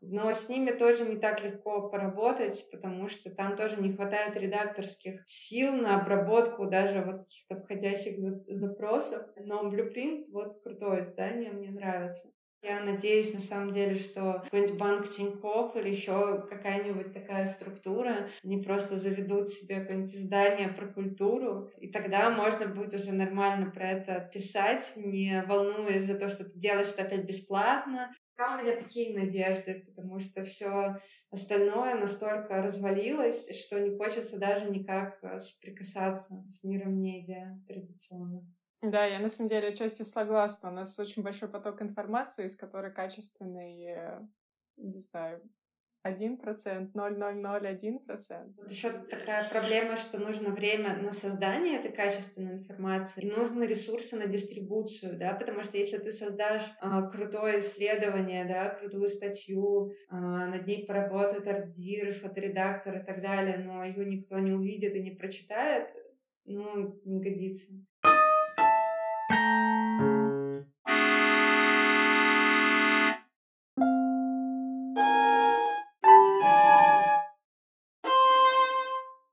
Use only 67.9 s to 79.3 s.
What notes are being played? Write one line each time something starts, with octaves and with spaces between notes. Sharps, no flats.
D#5 D#6 A6
E5 A5
A3 G5 A#5
C#3
A3 B3 C4 D4 F#4 G#4
C4 F5
A#4 G#5
G4 A5 B5
D5 G#5
C5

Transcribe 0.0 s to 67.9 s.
Но с ними тоже не так легко поработать, потому что там тоже не хватает редакторских сил на обработку даже вот каких-то входящих запросов. Но блюпринт вот крутое издание, мне нравится. Я надеюсь, на самом деле, что какой-нибудь банк Тинькофф или еще какая-нибудь такая структура, они просто заведут себе какое-нибудь издание про культуру, и тогда можно будет уже нормально про это писать, не волнуясь за то, что ты делаешь это опять бесплатно. Там у меня такие надежды, потому что все остальное настолько развалилось, что не хочется даже никак соприкасаться с миром медиа традиционно. Да, я на самом деле отчасти согласна. У нас очень большой поток информации, из которой качественный, не знаю, один процент, ноль ноль ноль один процент. Вот еще такая проблема, что нужно время на создание этой качественной информации, и нужны ресурсы на дистрибуцию, да, потому что если ты создашь э, крутое исследование, да, крутую статью, э, над ней поработает ардир, фоторедактор и так далее, но ее никто не увидит и не прочитает, ну, не годится.